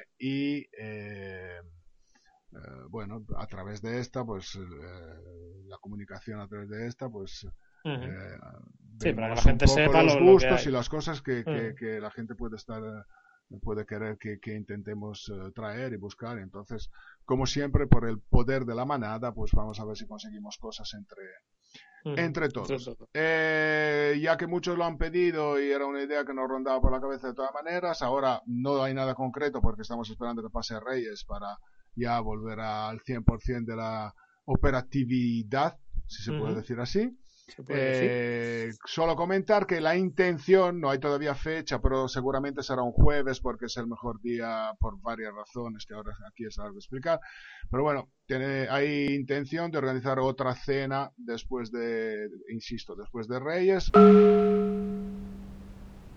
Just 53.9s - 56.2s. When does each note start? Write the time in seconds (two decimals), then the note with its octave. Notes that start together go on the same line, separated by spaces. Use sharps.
53.94 G3 G#4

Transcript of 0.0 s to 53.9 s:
y eh, eh, bueno, a través de esta, pues eh, la comunicación a través de esta, pues eh, sí, para que la gente sepa los gustos y las cosas que, que, la gente puede estar puede querer que, que intentemos traer y buscar. Entonces, como siempre, por el poder de la manada, pues vamos a ver si conseguimos cosas entre, entre todos. ya que muchos lo han pedido y era una idea que nos rondaba por la cabeza de todas maneras, ahora no hay nada concreto porque estamos esperando que pase Reyes para ya volverá al 100% de la operatividad, si se puede decir así. Eh, solo comentar que la intención, no hay todavía fecha, pero seguramente será un jueves porque es el mejor día por varias razones que ahora aquí es de explicar. Pero bueno, tiene, hay intención de organizar otra cena después de, insisto, después de Reyes.